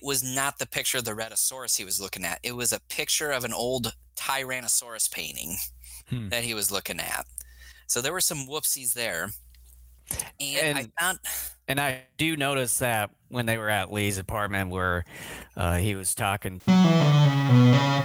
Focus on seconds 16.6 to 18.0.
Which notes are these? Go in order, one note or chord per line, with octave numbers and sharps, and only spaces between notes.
F#3
E3
D3
C#3
B2
C#3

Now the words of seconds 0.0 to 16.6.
was not the picture of the Rhedosaurus he was looking at. It was a picture of an old Tyrannosaurus painting Hmm. that he was looking at. So there were some whoopsies there. And, I found, And I do notice that when they were at Lee's apartment, where uh, he was talking